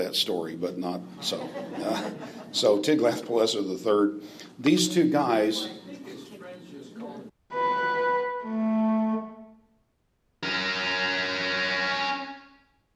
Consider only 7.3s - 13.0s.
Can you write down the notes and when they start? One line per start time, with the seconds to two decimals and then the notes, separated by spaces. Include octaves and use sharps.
7.54 B4
8.44 A3
10.43 C#4 A#4